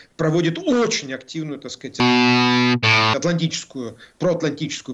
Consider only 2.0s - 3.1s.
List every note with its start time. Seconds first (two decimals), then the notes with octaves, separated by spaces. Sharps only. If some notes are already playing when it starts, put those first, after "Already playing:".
Already playing: B2
2.83 A2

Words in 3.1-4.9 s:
атлантическую, проатлантическую